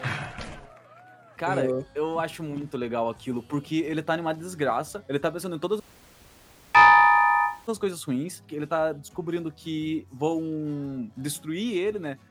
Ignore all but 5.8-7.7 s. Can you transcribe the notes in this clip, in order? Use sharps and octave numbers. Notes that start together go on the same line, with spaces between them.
G#5 A#5 B5 D#6 A6 D7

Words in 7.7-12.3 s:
as coisas ruins, ele tá descobrindo que vão destruir ele, né?